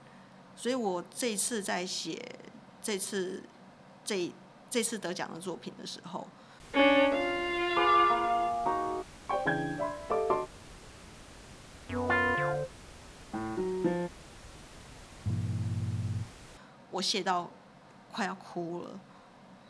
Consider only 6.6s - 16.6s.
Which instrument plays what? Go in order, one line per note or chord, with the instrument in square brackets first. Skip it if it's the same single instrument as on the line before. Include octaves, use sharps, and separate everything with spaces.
[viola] C#4 D4
F4 F5
[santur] G#4 B4 D6
A#3
D#4 F#4 A#5
[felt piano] C5 D5 G5 C#6
C#3 E3 D4 G5 G6 G#6
D5 E5 B5 C6
G4 A4 D#5 F5 D6
F#4 D#5 A5 C6 D6
[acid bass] F#2 [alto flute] B3
[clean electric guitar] F4
[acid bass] D3 [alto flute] C5
[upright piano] A2
F#3
F3
[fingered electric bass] G2 A#2 E3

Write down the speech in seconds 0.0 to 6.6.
所以我这次在写这次这这次得奖的作品的时候，